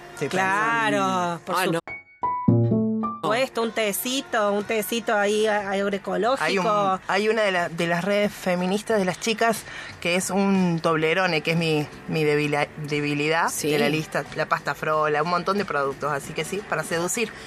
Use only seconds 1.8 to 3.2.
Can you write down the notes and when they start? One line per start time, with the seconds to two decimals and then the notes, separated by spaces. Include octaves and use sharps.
1.88 C#7
2.23 B5
2.48 A#2
2.71 A3
3.03 D6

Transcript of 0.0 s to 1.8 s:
Estoy Claro, por Ah, no.